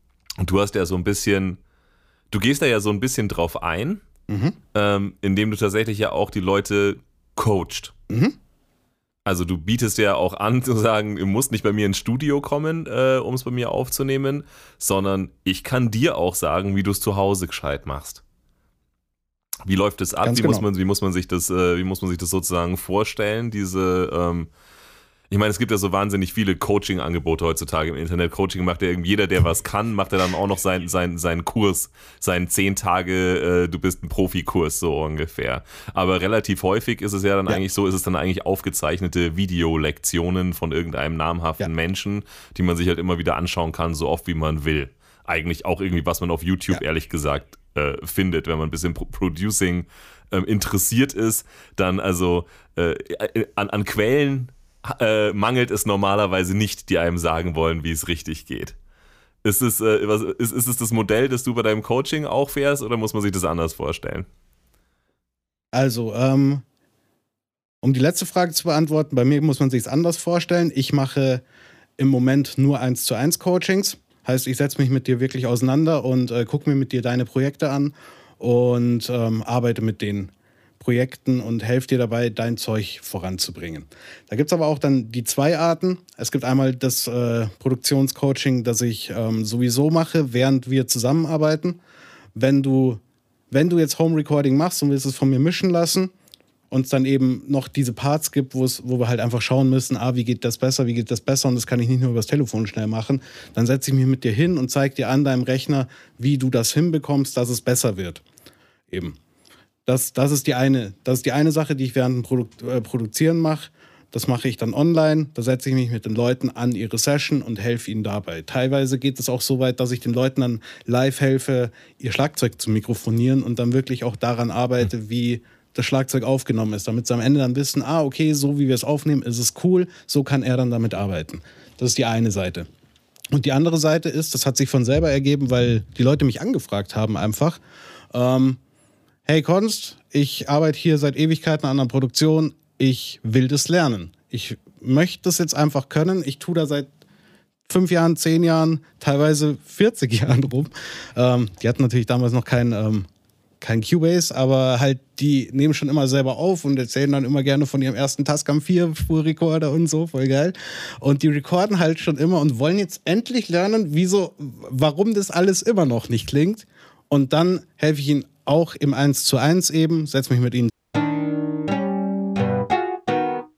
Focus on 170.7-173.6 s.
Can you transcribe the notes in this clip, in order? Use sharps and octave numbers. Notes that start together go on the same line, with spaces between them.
D#3 D4
G3 C#4
G2 B2 B3
F4 F#4 G#4
D#3 B3 F#4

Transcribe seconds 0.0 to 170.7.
und du hast ja so ein bisschen, du gehst da ja so ein bisschen drauf ein, ähm, indem du tatsächlich ja auch die Leute coacht. Also du bietest ja auch an zu sagen, du musst nicht bei mir ins Studio kommen, äh, um es bei mir aufzunehmen, sondern ich kann dir auch sagen, wie du es zu Hause gescheit machst. Wie läuft das ab? Wie, muss genau. man, wie muss man sich das, äh, wie muss man sich das sozusagen vorstellen? Diese, ähm, Ich meine, es gibt ja so wahnsinnig viele Coaching-Angebote heutzutage im Internet. Coaching macht ja irgendwie jeder, der was kann, macht ja dann auch noch seinen sein, seinen Kurs, seinen zehn Tage, äh, du bist ein Profikurs, so ungefähr. Aber relativ häufig ist es ja dann Ja. eigentlich so, ist es dann eigentlich aufgezeichnete Videolektionen von irgendeinem namhaften Ja. Menschen, die man sich halt immer wieder anschauen kann, so oft wie man will. Eigentlich auch irgendwie, was man auf YouTube, Ja. ehrlich gesagt, äh, findet, wenn man ein bisschen Pro Producing ähm, interessiert ist, dann also äh, äh, an, an Quellen äh, mangelt es normalerweise nicht, die einem sagen wollen, wie es richtig geht. Ist es, äh, was, ist, ist es das Modell, das du bei deinem Coaching auch fährst oder muss man sich das anders vorstellen? Also, ähm, um die letzte Frage zu beantworten, bei mir muss man sich es anders vorstellen. Ich mache im Moment nur 1 zu 1 Coachings. Heißt, ich setze mich mit dir wirklich auseinander und äh, gucke mir mit dir deine Projekte an und ähm, arbeite mit den Projekten und helfe dir dabei, dein Zeug voranzubringen. Da gibt es aber auch dann die zwei Arten. Es gibt einmal das äh, Produktionscoaching, das ich ähm, sowieso mache, während wir zusammenarbeiten. Wenn du, wenn du jetzt Home Recording machst und willst es von mir mischen lassen, und es dann eben noch diese Parts gibt, wo es, wo wir halt einfach schauen müssen, ah, wie geht das besser, wie geht das besser und das kann ich nicht nur übers Telefon schnell machen, dann setze ich mich mit dir hin und zeige dir an deinem Rechner, wie du das hinbekommst, dass es besser wird. Eben. Das, das, ist die eine, das ist die eine Sache, die ich während dem Produ äh, Produzieren mache. Das mache ich dann online. Da setze ich mich mit den Leuten an ihre Session und helfe ihnen dabei. Teilweise geht es auch so weit, dass ich den Leuten dann live helfe, ihr Schlagzeug zu mikrofonieren und dann wirklich auch daran arbeite, wie das Schlagzeug aufgenommen ist, damit sie am Ende dann wissen, ah, okay, so wie wir es aufnehmen, ist es cool, so kann er dann damit arbeiten. Das ist die eine Seite. Und die andere Seite ist, das hat sich von selber ergeben, weil die Leute mich angefragt haben einfach, ähm, hey Konst, ich arbeite hier seit Ewigkeiten an einer Produktion, ich will das lernen. Ich möchte das jetzt einfach können. Ich tue da seit fünf Jahren, zehn Jahren, teilweise 40 Jahren rum. Ähm, die hatten natürlich damals noch kein, ähm, kein Cubase, aber halt die nehmen schon immer selber auf und erzählen dann immer gerne von ihrem ersten Tascam 4 Spurrekorder und so, voll geil. Und die recorden halt schon immer und wollen jetzt endlich lernen, wieso, warum das alles immer noch nicht klingt. Und dann helfe ich ihnen auch im 1 zu 1 eben, setze mich mit ihnen